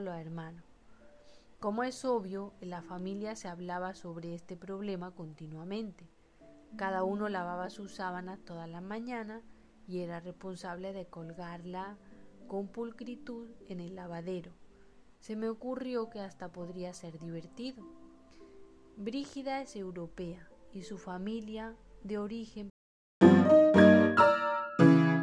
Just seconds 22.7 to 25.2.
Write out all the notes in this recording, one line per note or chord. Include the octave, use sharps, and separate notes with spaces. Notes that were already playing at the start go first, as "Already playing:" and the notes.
G2 F3 B3 C4
D#4 D#5
G2 A#3 D#4 G#6
D5 A#5 E6 F6
C#3 E3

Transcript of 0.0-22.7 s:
los hermanos. Como es obvio, en la familia se hablaba sobre este problema continuamente. Cada uno lavaba sus sábanas todas las mañanas y era responsable de colgarla con pulcritud en el lavadero. Se me ocurrió que hasta podría ser divertido. Brígida es europea y su familia de origen